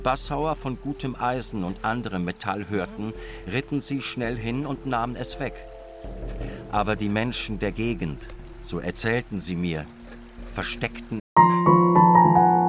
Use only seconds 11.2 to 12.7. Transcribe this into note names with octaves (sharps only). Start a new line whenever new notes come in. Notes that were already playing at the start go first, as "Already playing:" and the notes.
F3 A#5 C6
F3 B5 C#6
F3 A5 B5
G#5 A#5
F3
F#5 G#5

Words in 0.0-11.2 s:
Bassauer von gutem Eisen und anderem Metall hörten, ritten sie schnell hin und nahmen es weg. Aber die Menschen der Gegend, so erzählten sie mir, versteckten